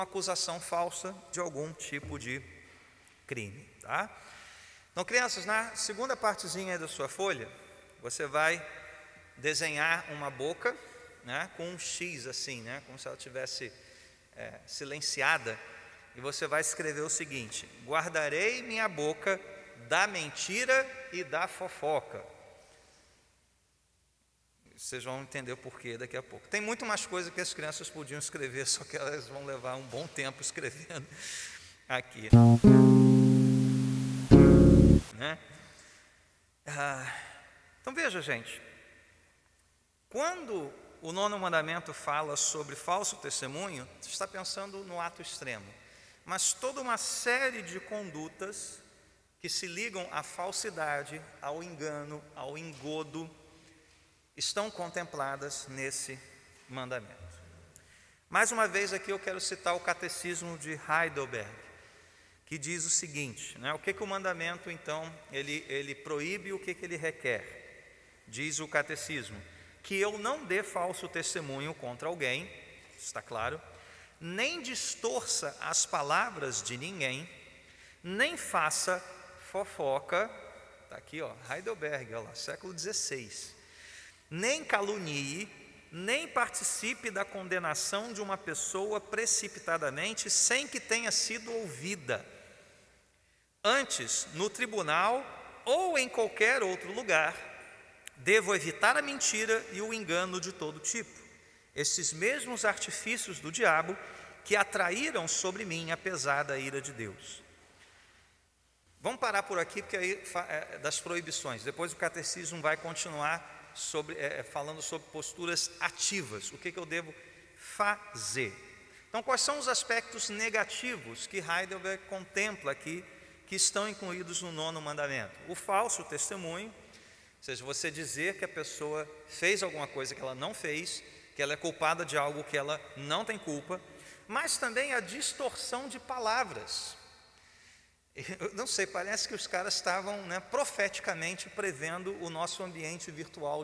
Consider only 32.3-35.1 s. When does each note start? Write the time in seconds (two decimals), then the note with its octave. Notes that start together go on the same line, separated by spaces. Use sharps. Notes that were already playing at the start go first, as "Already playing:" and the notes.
32.33 A#2
32.64 C3 G#3
34.31 D1 D2 C#3 F3